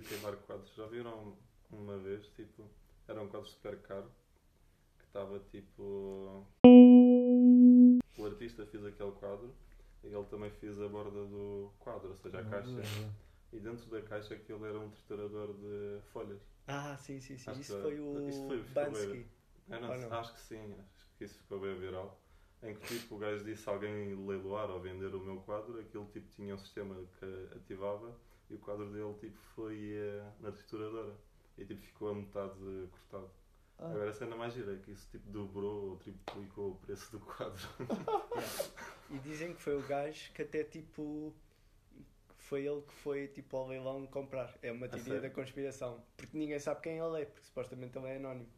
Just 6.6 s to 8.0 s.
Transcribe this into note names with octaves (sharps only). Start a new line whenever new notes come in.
B3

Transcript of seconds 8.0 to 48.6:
O artista fez aquele quadro e ele também fez a borda do quadro, ou seja, a caixa. E dentro da caixa aquilo era um triturador de folhas. Ah, sim, sim, sim. Acho Isso que- foi o isso foi- ficou Bansky. Eu não não? acho que sim, acho que isso ficou bem viral. Em que tipo, o gajo disse a alguém leiloar ou vender o meu quadro, aquilo tipo tinha um sistema que ativava e o quadro dele tipo foi eh, na trituradora e tipo ficou a metade cortado. Ah, Agora a cena mais gira é que isso tipo dobrou ou triplicou o preço do quadro. E dizem que foi o gajo que até tipo. Foi ele que foi tipo ao leilão comprar. É uma teoria da conspiração. Porque ninguém sabe quem ele é, porque supostamente ele é anónimo.